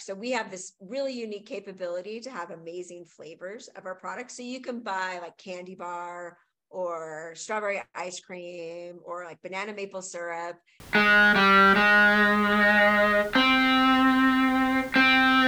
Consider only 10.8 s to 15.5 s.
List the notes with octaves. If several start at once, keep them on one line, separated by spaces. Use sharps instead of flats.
G#3
G3
G#3
C4
C4